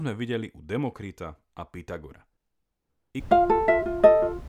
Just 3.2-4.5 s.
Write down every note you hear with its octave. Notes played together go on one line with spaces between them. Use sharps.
F4 F5
A4
F4 E5
F4
A4 D#5
F4